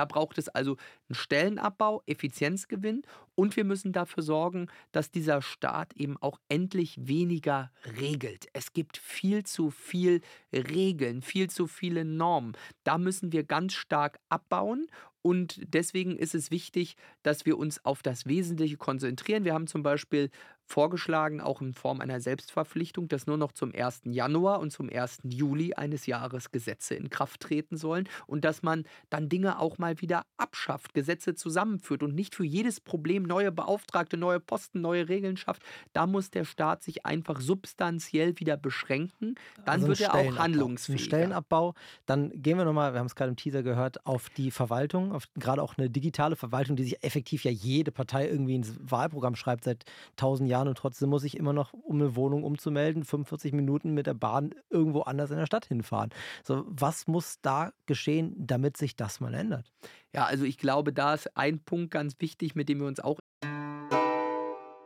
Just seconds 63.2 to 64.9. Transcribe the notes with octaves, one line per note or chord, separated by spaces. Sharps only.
D3
D#4 G4 A4 B4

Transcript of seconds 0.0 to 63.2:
Da braucht es also einen Stellenabbau, Effizienzgewinn und wir müssen dafür sorgen, dass dieser Staat eben auch endlich weniger regelt. Es gibt viel zu viel Regeln, viel zu viele Normen. Da müssen wir ganz stark abbauen und deswegen ist es wichtig, dass wir uns auf das Wesentliche konzentrieren. Wir haben zum Beispiel vorgeschlagen, auch in Form einer Selbstverpflichtung, dass nur noch zum 1. Januar und zum 1. Juli eines Jahres Gesetze in Kraft treten sollen und dass man dann Dinge auch mal wieder abschafft, Gesetze zusammenführt und nicht für jedes Problem neue Beauftragte, neue Posten, neue Regeln schafft. Da muss der Staat sich einfach substanziell wieder beschränken. Dann also wird er auch handlungsfähig. Ein Stellenabbau. Dann gehen wir nochmal, wir haben es gerade im Teaser gehört, auf die Verwaltung, auf gerade auch eine digitale Verwaltung, die sich effektiv ja jede Partei irgendwie ins Wahlprogramm schreibt seit tausend Jahren. Und trotzdem muss ich immer noch, um eine Wohnung umzumelden, 45 Minuten mit der Bahn irgendwo anders in der Stadt hinfahren. So, was muss da geschehen, damit sich das mal ändert? Ja, also ich glaube, da ist ein Punkt ganz wichtig, mit dem wir uns auch